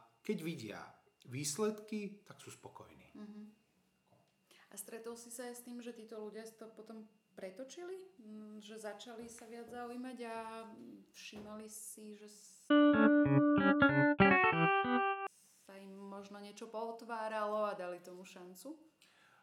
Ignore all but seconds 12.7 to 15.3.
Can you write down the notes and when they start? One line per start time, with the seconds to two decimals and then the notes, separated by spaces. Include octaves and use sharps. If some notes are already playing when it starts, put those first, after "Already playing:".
Already playing: D4
12.94 A3 C#4
13.26 C#3
13.58 G3 C#4
13.82 C#4
13.89 C#3 D4
14.20 G3 C#4 G4
14.31 F#4
14.44 A4
14.52 E3 G4
14.84 B3